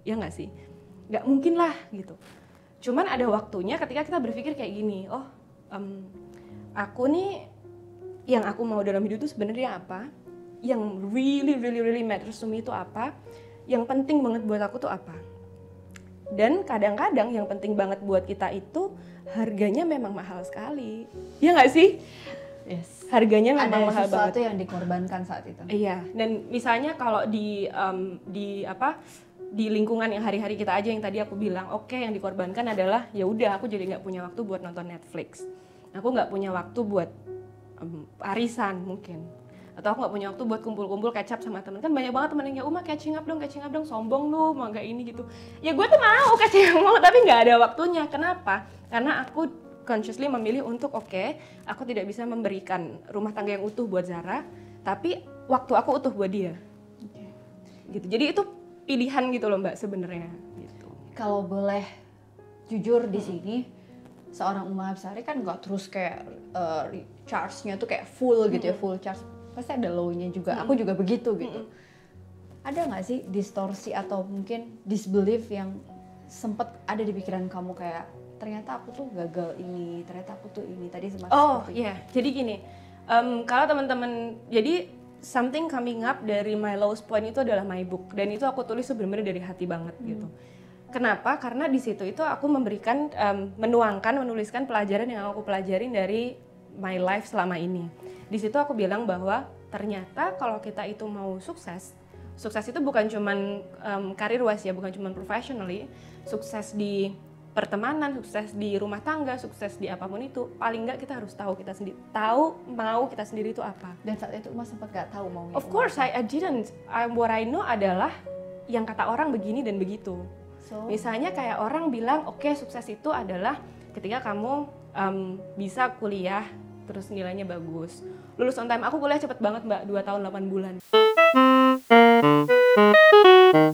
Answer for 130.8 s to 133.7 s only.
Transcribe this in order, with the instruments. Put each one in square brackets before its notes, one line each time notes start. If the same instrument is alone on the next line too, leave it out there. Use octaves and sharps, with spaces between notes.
[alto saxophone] A4
E5
C4
A#3
D3
B4
G#3
D#5
G#4
F#4
D#3